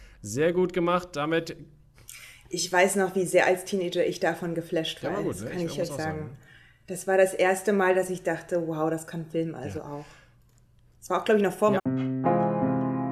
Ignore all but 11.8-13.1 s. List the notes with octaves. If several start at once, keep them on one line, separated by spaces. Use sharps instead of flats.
C3
E3 G#3 C4 F4
C3